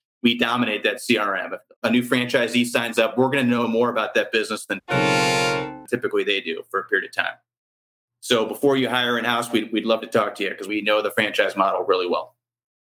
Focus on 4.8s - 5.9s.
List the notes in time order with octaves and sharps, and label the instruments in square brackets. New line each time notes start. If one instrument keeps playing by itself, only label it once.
[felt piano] B1 C#3 F#6 [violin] C4 A4 [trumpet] F4 [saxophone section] A#4 C#5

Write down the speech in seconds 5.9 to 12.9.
typically they do for a period of time. So before you hire in house, we'd, we'd love to talk to you because we know the franchise model really well.